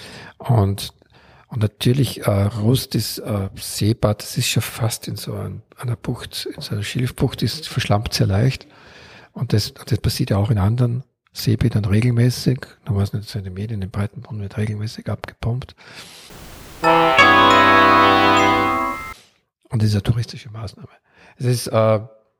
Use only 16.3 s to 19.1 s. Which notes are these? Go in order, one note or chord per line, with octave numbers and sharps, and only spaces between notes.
C3 E3 A5 E6 A6
G2 B3 C4 E4 C#5 C6 D#6 G#6
E6 A#6 D#7
C7 E7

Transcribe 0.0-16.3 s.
Und, und natürlich, äh, Rust ist äh, Seebad, das ist schon fast in so ein, einer Bucht, in so einer Schilfbucht, ist verschlampt sehr leicht. Und das, das passiert ja auch in anderen Sebi dann regelmäßig, war es nicht so in den Medien, in Breitenbrunn wird regelmäßig abgepumpt.